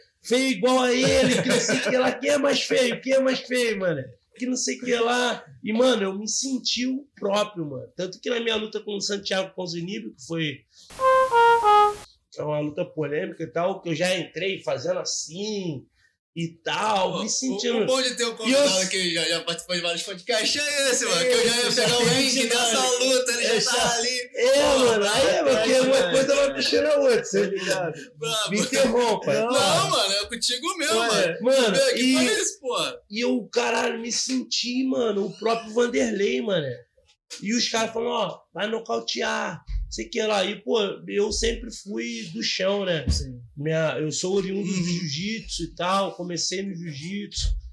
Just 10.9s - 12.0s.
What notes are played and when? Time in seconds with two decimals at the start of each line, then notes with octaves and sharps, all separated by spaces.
11.02 C5
11.33 A#4
11.65 G#4